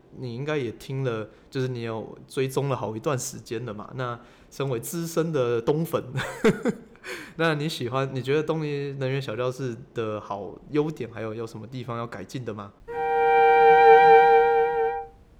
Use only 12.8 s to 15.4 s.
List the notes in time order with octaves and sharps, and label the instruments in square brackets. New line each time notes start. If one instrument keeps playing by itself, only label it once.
[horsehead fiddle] A#4 G5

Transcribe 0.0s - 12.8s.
你应该也听了，就是你有追踪了好一段时间的嘛。那身为资深的东粉，那你喜欢？你觉得东尼能源小教室的好优点还有有什么地方要改进的吗？